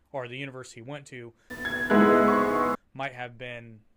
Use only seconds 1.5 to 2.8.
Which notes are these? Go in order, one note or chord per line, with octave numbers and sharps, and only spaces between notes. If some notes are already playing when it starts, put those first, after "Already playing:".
Already playing: B3 A6
G#6
G#2 G#3 B3 E4 F#6
C#6